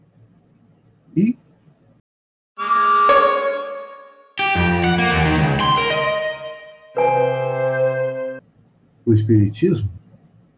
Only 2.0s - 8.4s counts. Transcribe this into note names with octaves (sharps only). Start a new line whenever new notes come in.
G#3 D6 F6
C#5
G4
F2
F#5
A#3
D#2
D#3
C#2
C6
A#4
D#5
C3 B4 C5 G#5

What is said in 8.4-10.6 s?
o Espiritismo,